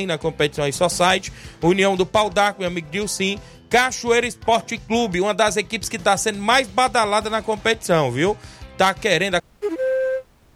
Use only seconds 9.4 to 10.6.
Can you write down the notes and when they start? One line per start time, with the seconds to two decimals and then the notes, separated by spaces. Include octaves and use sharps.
9.62 G#4
9.70 E4
9.77 C5